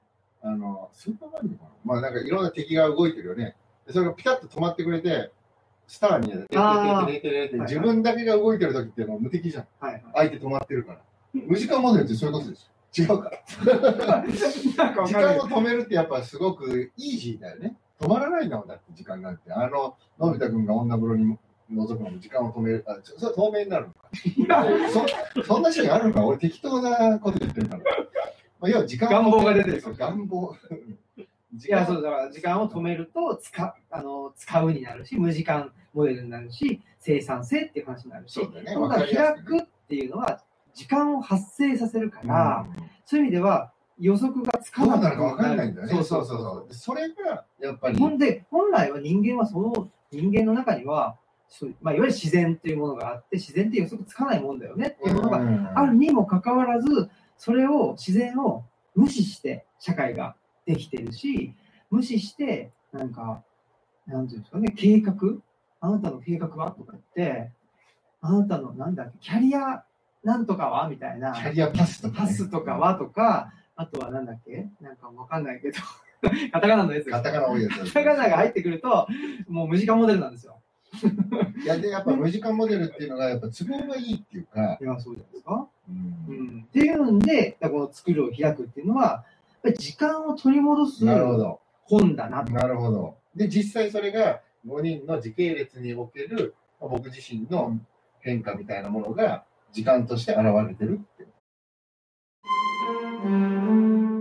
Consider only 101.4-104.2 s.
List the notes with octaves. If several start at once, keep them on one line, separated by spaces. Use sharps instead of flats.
C6
A#3
G3
A3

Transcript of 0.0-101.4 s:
あの、スーパーマリオかな？まあなんかいろんな敵が動いてるよね。でそれがピタッと止まってくれて、スターにやって、あーててててててはい自分だけが動いてる時ってもう無敵じゃん。はいはい。相手止まってるから。無時間モデルってそういうことですよ。違うから。時間を止めるってやっぱすごくイージーだよね。止まらないんだもんだって時間なんて。あの、のび太くんが女風呂に覗くのも時間を止める。あ、それは透明になるのか。そそんなシーンあるのか俺適当なこと言ってるから。まあ、要は時間を願望が出てるそう願望。時いや、間そう、だから時間を止めると、使、あの、使うになるし、無時間モデルになるし、生産性っていう話になるし、そうだよね。ところがわかりやすい開くっていうのは、時間を発生させるから、そういう意味では予測がつかどうなるかわかんないんだよね。そうそうそそううそ。それが、やっぱり。ほんで、本来は人間はその人間の中には、そうまあ、いわゆる自然っていうものがあって、自然って予測つかないもんだよねっていうものががあるにもかかわらず、それを、自然を無視して社会ができてるし、無視して、なんか、なんていうんですかね、計画？あなたの計画は？とか言って、あなたのなんだっけ、キャリアなんとかは？みたいな。キャリアパスとか、ね。パスとかは？とか、あとはなんだっけ？なんかわかんないけど、カタカナのやつカタカナ多いやつだカタカナが入ってくると、もう無時間モデルなんですよ。いや、で、やっぱ無時間モデルっていうのが、やっぱ都合がいいっていうか、いや、そうじゃないですか？ううんん。っていうんで、この作るを開くっていうのは、ぱり時間を取り戻すなるほど。本だなと。なるほど。で、実際それが5人の時系列における、まあ僕自身の 変化みたいなものが、時間として現れてるって。